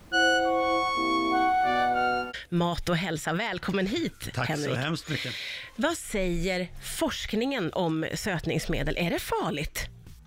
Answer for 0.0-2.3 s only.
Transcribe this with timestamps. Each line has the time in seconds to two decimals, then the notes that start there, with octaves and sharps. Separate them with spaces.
0.13 E4 C5 F#5 F#6
0.47 C#6
0.97 C3 A#3 E4
1.31 F#5
1.65 B2 D5
1.95 F6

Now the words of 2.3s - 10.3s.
mat och hälsa. Välkommen hit, Tack Henrik. så hemskt mycket. Vad säger forskningen om sötningsmedel? Är det farligt?